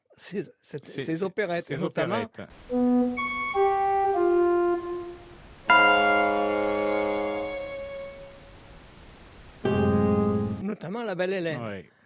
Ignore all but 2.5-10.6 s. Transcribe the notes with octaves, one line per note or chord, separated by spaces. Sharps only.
B3
C#6
G4
F4
G#2 C#5 F5 B5
F#2 A2 C3 G#3 G4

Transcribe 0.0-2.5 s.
ces, cette- Ces- opérettes, ces notamment, opérettes.